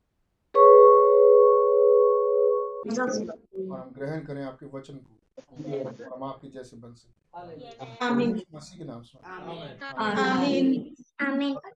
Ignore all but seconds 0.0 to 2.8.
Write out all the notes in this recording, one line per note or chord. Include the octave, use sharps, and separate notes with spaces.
G#4 B4 C#5 C#6